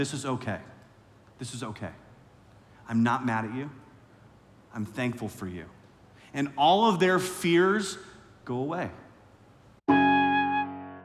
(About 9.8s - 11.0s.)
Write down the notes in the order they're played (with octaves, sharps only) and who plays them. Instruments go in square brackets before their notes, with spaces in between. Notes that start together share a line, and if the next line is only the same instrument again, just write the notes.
[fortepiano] F#2 C#3 [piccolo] G#5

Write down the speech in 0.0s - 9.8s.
This is okay. This is okay. I'm not mad at you. I'm thankful for you. And all of their fears go away.